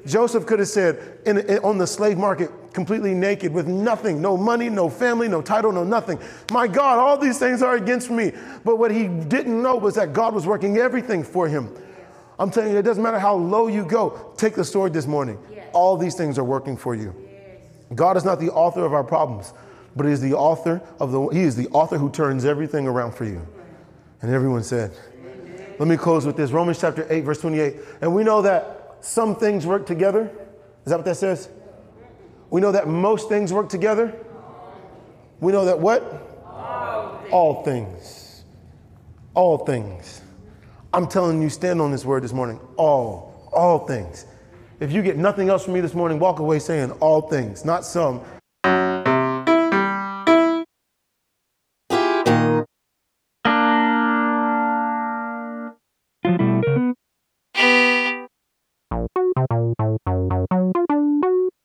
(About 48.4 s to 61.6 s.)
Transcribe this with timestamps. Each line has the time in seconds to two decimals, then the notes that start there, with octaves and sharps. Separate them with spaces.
48.64 F#2
49.06 C3
49.47 E4
49.72 G3
50.27 E4
51.90 E4 F4 G4 G#4
52.26 A#2 D#3 D#5
53.45 A#3 D4
56.25 F3 F#3 F4
56.39 B2 G3 A3 E4
56.63 C#3 A#4
56.76 B3
57.55 B3 G4
58.91 A#1
59.16 F#4
59.36 C3
59.51 A#2
59.79 A2
60.07 F#2
60.30 F#2
60.51 F#3
60.75 F4
60.89 D4
61.23 F#4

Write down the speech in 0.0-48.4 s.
Joseph could have said in, in, on the slave market, completely naked, with nothing, no money, no family, no title, no nothing. My God, all these things are against me. But what he didn't know was that God was working everything for him. I'm telling you, it doesn't matter how low you go, take the sword this morning. Yes. All these things are working for you. Yes. God is not the author of our problems, but He is the author of the He is the author who turns everything around for you. And everyone said, Amen. Let me close with this. Romans chapter 8, verse 28. And we know that some things work together. Is that what that says? We know that most things work together. We know that what? All things. All things. I'm telling you, stand on this word this morning. All. All things. If you get nothing else from me this morning, walk away saying all things. Not some,